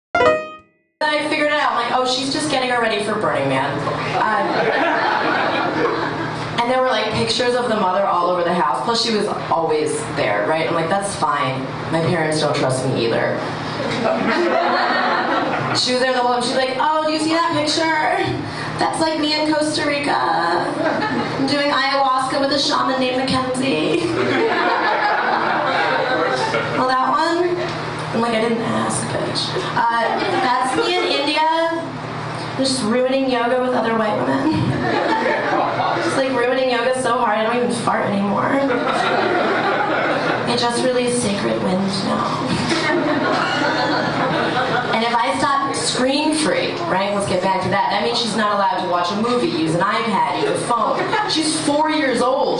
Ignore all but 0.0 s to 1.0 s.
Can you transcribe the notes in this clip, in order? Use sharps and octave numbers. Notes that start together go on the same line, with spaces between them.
F5
B4
D#5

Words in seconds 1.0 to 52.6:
I figured it out. I'm like, oh, she's just getting her ready for Burning Man. Um, and there were like pictures of the mother all over the house. Plus, she was always there, right? I'm like, that's fine. My parents don't trust me either. She was there the whole time. She's like, oh, do you see that picture? That's like me in Costa Rica. I'm doing ayahuasca with a shaman named Mackenzie. that one? I'm like, I didn't ask, bitch. Uh, that's me in India. Just ruining yoga with other white women. Just like ruining yoga so hard, I don't even fart anymore. I just released Sacred Wind now. And if I stop screen free, right? Let's get back to that. That means she's not allowed to watch a movie, use an iPad, use a phone. She's four years old.